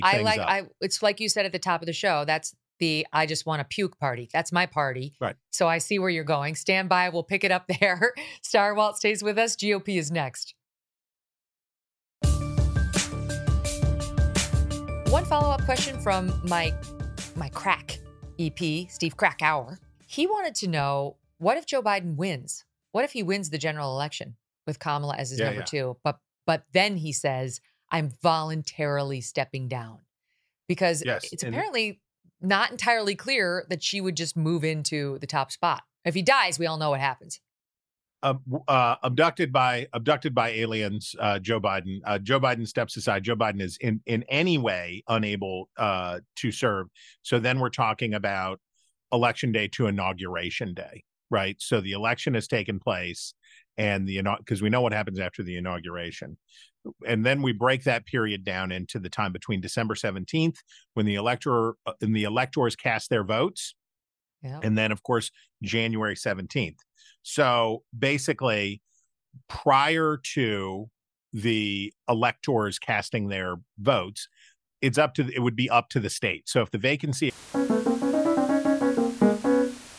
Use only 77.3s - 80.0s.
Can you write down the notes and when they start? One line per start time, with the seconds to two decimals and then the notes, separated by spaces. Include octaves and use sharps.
77.54 B3 C#4
77.70 A3 B3
77.86 A#3 C4
78.02 B3 C#4
78.13 C#4 D#4
78.25 D4 E4
78.37 C4 D4
78.49 C#4 D#4
78.65 C#4 D#4
78.81 B3 C#4
78.97 A#3 C4
79.21 G#3 A#3
79.44 B3 C#4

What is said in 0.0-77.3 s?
I things like, up. I, it's like you said at the top of the show. That's the I just want a puke party. That's my party. Right. So I see where you're going. Stand by. We'll pick it up there. Stirewalt stays with us. GOP is next. One follow up question from my my crack EP, Steve Krakauer. He wanted to know what if Joe Biden wins? What if he wins the general election? with Kamala as his yeah, number yeah. two. But but then he says, I'm voluntarily stepping down. Because yes, it's apparently not entirely clear that she would just move into the top spot. If he dies, we all know what happens. Uh, uh, abducted by abducted by aliens. Uh, Joe Biden. Uh, Joe Biden steps aside. Joe Biden is in in any way unable uh, to serve. So then we're talking about election day to inauguration day, right? So the election has taken place and the because we know what happens after the inauguration and then we break that period down into the time between December 17th when the elector uh, and the electors cast their votes yeah. and then of course January 17th so basically prior to the electors casting their votes it's up to it would be up to the state. So if the vacancy